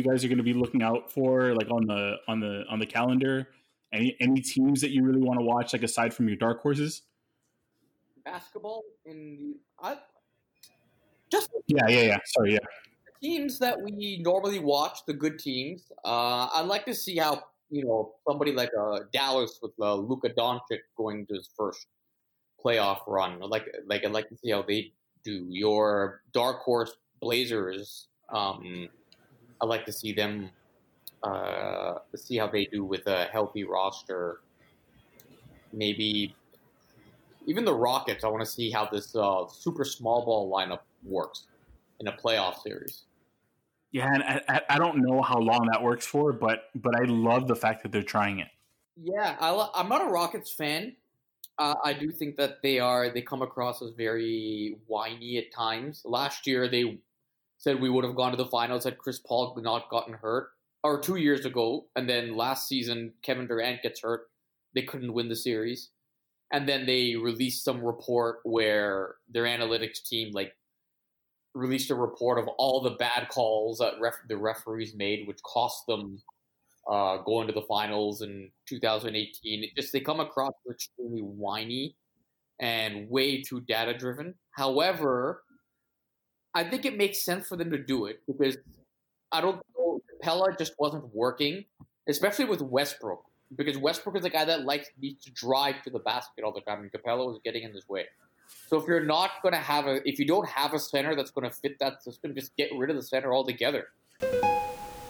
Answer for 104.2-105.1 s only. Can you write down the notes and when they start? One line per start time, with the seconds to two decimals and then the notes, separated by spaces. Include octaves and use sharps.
104.22 C5
104.32 B4
104.43 G#5